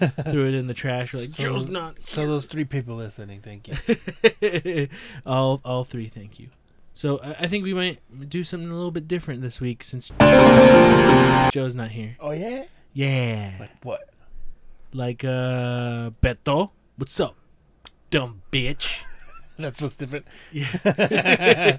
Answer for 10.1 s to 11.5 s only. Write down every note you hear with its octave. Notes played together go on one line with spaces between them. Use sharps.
D2 D4
C4
C3
A#3
D2 C4
F3
D2
C3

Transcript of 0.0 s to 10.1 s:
threw it in the trash. You're like So- Joe's not. so those three people listening, thank you. all all three, thank you. So I, I think we might do something a little bit different this week since